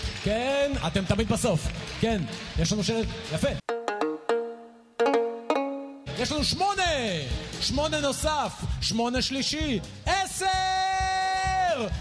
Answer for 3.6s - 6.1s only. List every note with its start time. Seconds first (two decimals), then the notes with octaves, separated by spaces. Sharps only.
3.69 A#3
3.88 G#3
4.01 D#3
4.29 A#3
5.00 A#3
5.06 C#4
5.14 A#3
5.50 D#4
5.55 C#4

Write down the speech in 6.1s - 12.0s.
יש לנו שמונה! שמונה נוסף, שמונה שלישי, עשר!